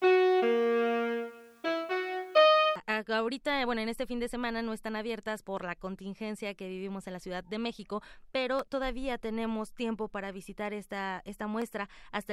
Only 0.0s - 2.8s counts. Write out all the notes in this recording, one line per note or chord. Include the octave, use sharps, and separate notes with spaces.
F#4
A#3
E4
F#4
D#5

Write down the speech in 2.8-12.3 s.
ahorita, bueno, en este fin de semana no están abiertas por la contingencia que vivimos en la Ciudad de México, pero todavía tenemos tiempo para visitar esta esta muestra hasta